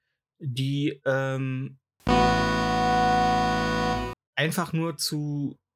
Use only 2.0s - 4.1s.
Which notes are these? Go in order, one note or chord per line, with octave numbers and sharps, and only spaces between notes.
A1 B3 F#4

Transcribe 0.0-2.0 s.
die ähm,